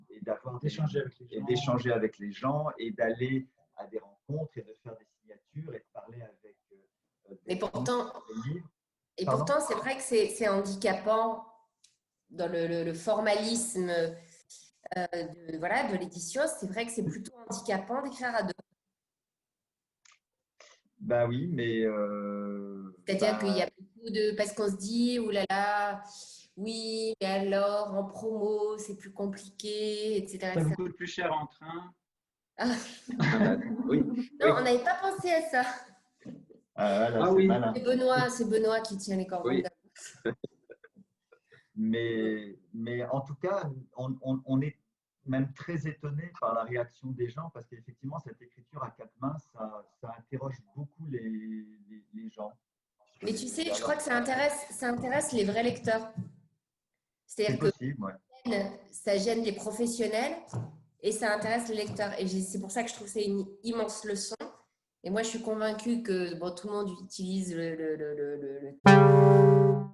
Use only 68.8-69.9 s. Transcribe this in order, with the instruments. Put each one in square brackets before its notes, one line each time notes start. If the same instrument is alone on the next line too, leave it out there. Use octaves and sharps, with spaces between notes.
[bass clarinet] C#3 [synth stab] G3 [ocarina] G4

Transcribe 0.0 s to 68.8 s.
d'avoir d'échanger avec, et d'échanger avec les gens et d'aller à des rencontres et de faire des signatures et de parler avec euh, des et pourtant, Et pourtant, c'est vrai que c'est handicapant dans le, formalisme de, voilà, de l'édition. C'est vrai que c'est plutôt handicapant d'écrire à deux. Bah oui, mais. C'est-à-dire bah qu'il y a de parce qu'on se dit oulala là là, oui mais alors en promo c'est plus compliqué etc. Ça coûte plus cher en train. Ah. oui. Non, on n'avait pas pensé à ça. Ah, ah oui. C'est Benoît, c'est Benoît qui tient les cordons. mais, mais en tout cas, on, on, est même très étonné par la réaction des gens parce qu'effectivement, cette écriture à quatre mains, ça, ça interroge beaucoup les, les, les gens. Mais tu sais, je crois que ça intéresse, ça intéresse les vrais lecteurs. C'est-à-dire que ça gêne les professionnels et ça intéresse les lecteurs. Et c'est pour ça que je trouve que c'est une immense leçon. Et moi, je suis convaincue que bon, tout le monde utilise le, le, le, le